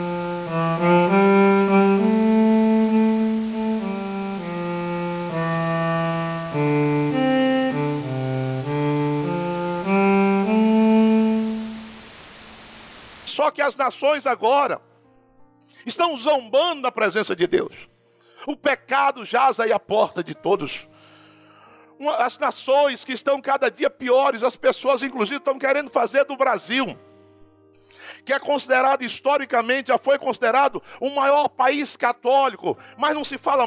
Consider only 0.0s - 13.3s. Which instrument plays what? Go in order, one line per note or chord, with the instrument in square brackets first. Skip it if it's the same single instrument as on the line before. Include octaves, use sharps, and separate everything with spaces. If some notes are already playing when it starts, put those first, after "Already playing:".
Already playing: [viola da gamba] F3
E3
F3
G3
G3
A3
A3
A3
G3
F3
E3
D3
C4
D3
C3
D3
F3
G3
A3